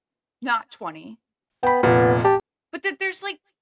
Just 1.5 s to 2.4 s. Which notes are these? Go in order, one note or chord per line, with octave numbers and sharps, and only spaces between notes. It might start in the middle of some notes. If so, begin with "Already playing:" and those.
B3 G5 B5
F1 A#2 B3
G4 A5